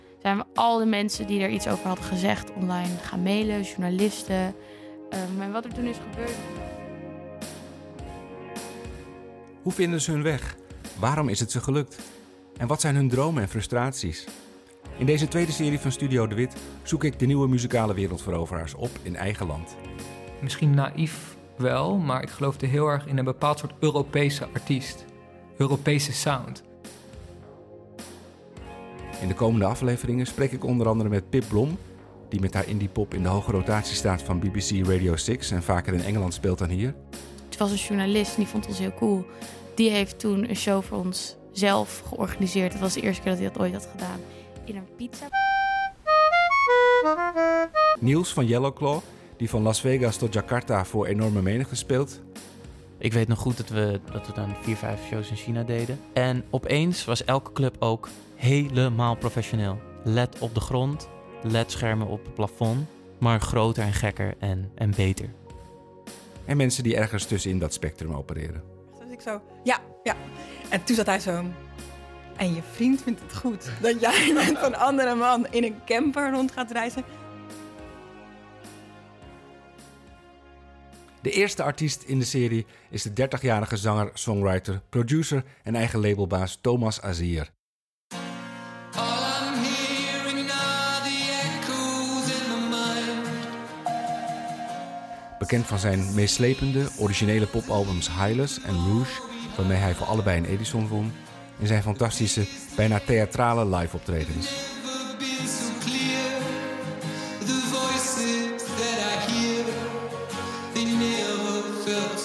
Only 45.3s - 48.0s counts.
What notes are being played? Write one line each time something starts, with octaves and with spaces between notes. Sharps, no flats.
G5
D#5
F5
C#6
B4
D#4
F4
E4
D#5